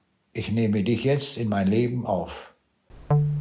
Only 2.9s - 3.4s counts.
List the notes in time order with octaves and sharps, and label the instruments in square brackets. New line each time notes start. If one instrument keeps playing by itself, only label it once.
[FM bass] D3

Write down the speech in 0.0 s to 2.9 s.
Ich nehme dich jetzt in mein Leben auf.